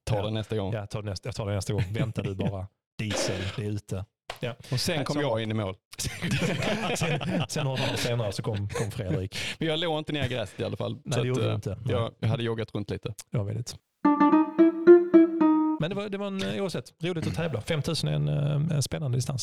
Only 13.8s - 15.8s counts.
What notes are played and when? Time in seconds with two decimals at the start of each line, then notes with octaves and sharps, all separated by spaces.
14.05 D4
14.20 D4
14.32 D#4
14.58 E4
14.87 F4
15.14 E4
15.41 D#4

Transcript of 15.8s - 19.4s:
Men det var, det var en, eh, oavsett roligt att tävla. 5000 är en, eh, en spännande distans.